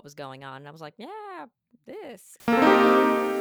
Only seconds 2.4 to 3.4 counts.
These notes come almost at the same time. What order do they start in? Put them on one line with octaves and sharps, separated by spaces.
A#3 A4 C4 D#4 G4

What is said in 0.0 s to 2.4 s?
was going on. And I was like, yeah, this.